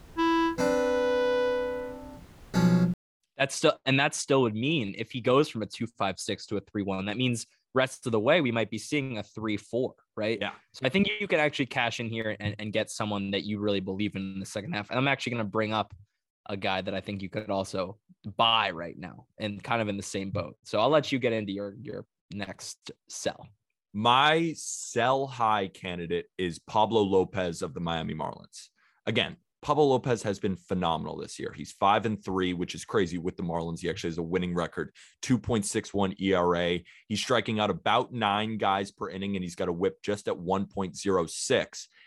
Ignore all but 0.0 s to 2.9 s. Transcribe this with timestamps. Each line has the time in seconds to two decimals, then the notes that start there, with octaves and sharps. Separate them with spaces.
0.18 E4
0.58 C4 D4 B4
2.54 B1 F3 C#4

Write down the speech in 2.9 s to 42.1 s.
That's still, and that still would mean if he goes from a 2.56 to a 3.1, that means rest of the way we might be seeing a 3.4, right? Yeah. So I think you can actually cash in here and, and get someone that you really believe in, in the second half. And I'm actually going to bring up a guy that I think you could also buy right now and kind of in the same boat. So I'll let you get into your your next sell. My sell high candidate is Pablo Lopez of the Miami Marlins. Again, Pablo Lopez has been phenomenal this year. He's five and three, which is crazy with the Marlins. He actually has a winning record, 2.61 ERA. He's striking out about nine guys per inning, and he's got a whip just at 1.06.